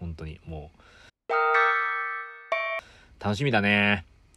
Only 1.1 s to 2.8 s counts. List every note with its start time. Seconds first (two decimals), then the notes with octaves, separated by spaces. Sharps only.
1.30 A#4 E5 G5 A#5 D#6 F6
1.54 D6 E6 G6 A6 B6 C#7
2.52 E5 C#6 C#7 D7